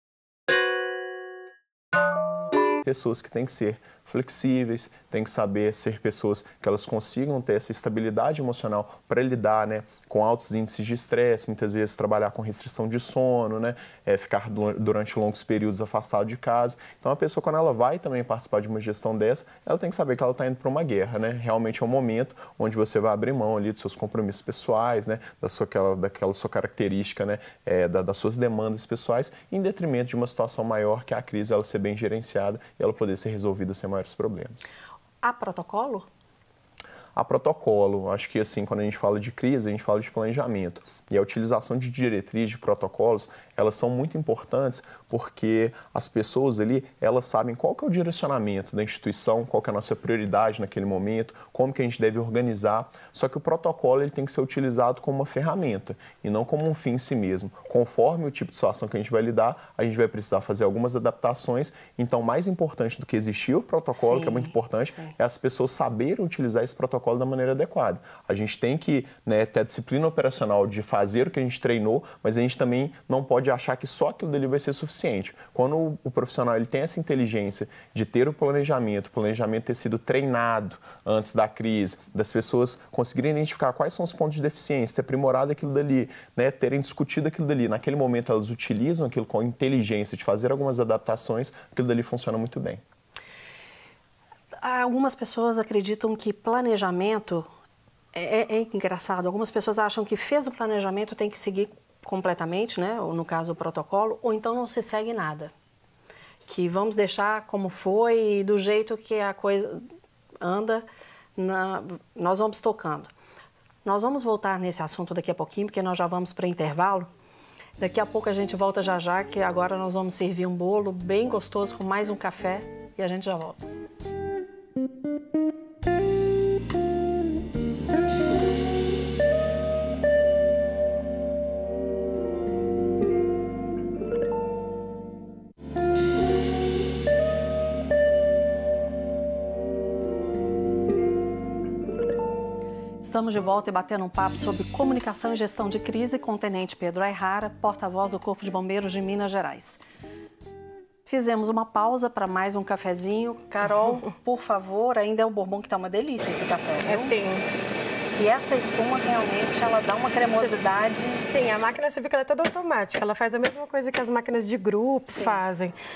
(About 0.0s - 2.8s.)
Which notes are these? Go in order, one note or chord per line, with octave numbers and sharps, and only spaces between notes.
F#4 B4 C5 G#6 A#6 F#7
F3 D5 D#6 F#6
D#5 D6
D4 F#4 G#4 D5 B5